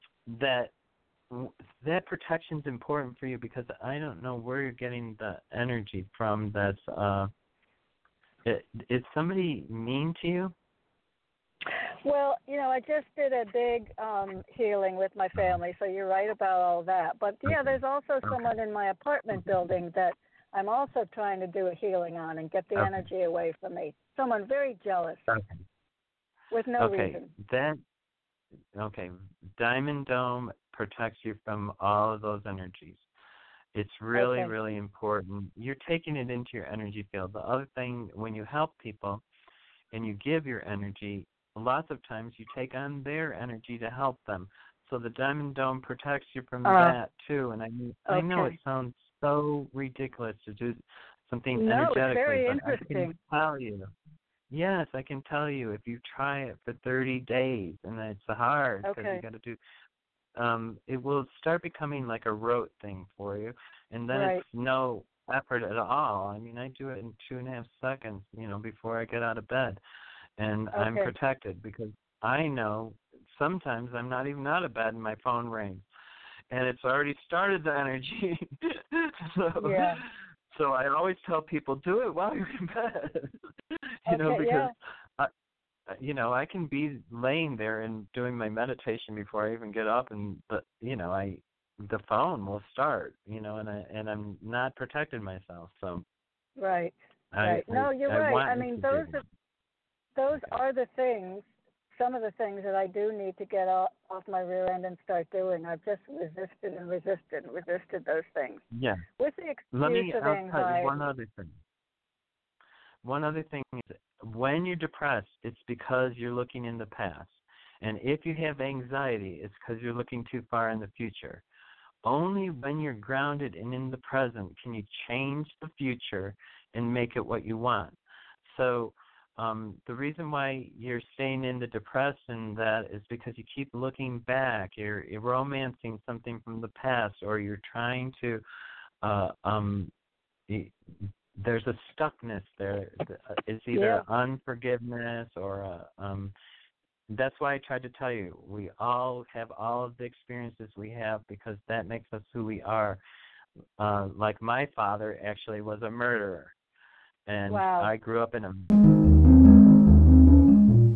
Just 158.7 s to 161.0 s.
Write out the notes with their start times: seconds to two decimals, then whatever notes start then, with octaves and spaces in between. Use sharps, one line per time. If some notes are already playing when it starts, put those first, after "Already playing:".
Already playing: G#3
158.84 D#3
159.04 D#2
159.25 C4
159.45 G#3
159.66 D#3
159.87 D#2
160.07 C4
160.27 C#4
160.48 G#3
160.68 A#2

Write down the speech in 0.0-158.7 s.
that that protection's important for you because I don't know where you're getting the energy from. That's uh, i- is somebody mean to you? Well, you know, I just did a big um healing with my family, so you're right about all that. But yeah, there's also someone in my apartment building that I'm also trying to do a healing on and get the Okay. energy away from me. Someone very jealous Okay. with no okay, reason. that okay. Diamond Dome protects you from all of those energies. It's really, Okay. really important. You're taking it into your energy field. The other thing, when you help people and you give your energy, lots of times you take on their energy to help them. So the Diamond Dome protects you from Oh. that too. And I I know it sounds so ridiculous to do something No, it's very but I interesting. can tell you. Yes, I can tell you if you try it for 30 days, and it's hard because Okay. you got to do. Um, it will start becoming like a rote thing for you, and then Right. it's no effort at all. I mean, I do it in two and a half seconds, you know, before I get out of bed, and I'm protected because I know sometimes I'm not even out of bed and my phone rings, and it's already started the energy. so Yeah. so I always tell people do it while you're in bed. you know because yeah. I, you know I can be laying there and doing my meditation before I even get up, and but you know I the phone will start. You know, and I and I'm not protecting myself. So Right. I, Right. No, you're I right. I mean, those are those are the things. Some of the things that I do need to get off, off my rear end and start doing. I've just resisted and resisted and resisted those things Yeah. with the excuse Let me of I'll tell anxiety. you one other thing. One other thing is when you're depressed, it's because you're looking in the past. And if you have anxiety, it's because you're looking too far in the future. Only when you're grounded and in the present can you change the future and make it what you want. So um the reason why you're staying in the depression that is because you keep looking back. You're, you're romancing something from the past or you're trying to uh um there's a stuckness there. It's either Yeah. unforgiveness or a, um that's why I tried to tell you we all have all of the experiences we have because that makes us who we are. Uh like my father actually was a murderer and Wow. I grew up in a